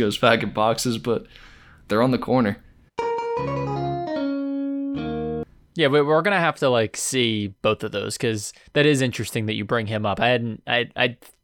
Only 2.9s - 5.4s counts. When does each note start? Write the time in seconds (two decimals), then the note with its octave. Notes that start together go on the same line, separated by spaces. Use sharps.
2.99 A#4
3.18 A#4
3.37 C#2 C#3 F3 B4
3.47 C#5
3.56 B4
3.67 G#4
3.76 F4
4.07 D#4
4.16 C#4
4.95 D#2 D#3 A#3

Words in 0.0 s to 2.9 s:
goes back and boxes. But they're on the corner.